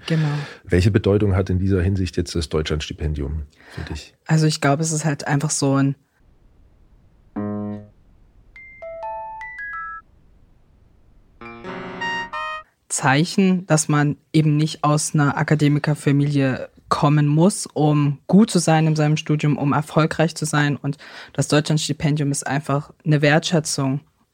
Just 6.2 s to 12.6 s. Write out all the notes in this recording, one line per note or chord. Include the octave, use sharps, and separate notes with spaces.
G#2
C7
E5
A5
B6
G#6
E6
A#2 D7
A#1 C3 F#3
A#5
D#5 A#5 C6 E6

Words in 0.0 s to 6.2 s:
Genau. Welche Bedeutung hat in dieser Hinsicht jetzt das Deutschlandstipendium für dich? Also ich glaube, es ist halt einfach so ein